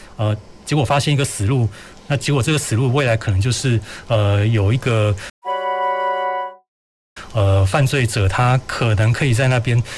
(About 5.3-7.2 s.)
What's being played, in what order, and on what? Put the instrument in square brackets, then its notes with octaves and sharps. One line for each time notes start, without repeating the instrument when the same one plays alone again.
[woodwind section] G3 F#4 C#5 F#5 B5